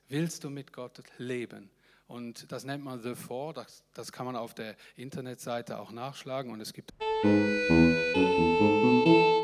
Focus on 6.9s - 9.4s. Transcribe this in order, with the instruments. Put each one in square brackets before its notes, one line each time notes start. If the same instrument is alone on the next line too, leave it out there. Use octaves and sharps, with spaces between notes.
[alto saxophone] A4
[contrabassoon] G#2 [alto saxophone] B4
[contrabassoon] E2
[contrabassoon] F#2 [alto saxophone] A4
[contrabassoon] E2
G#2
B2
[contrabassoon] E3 [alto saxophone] A4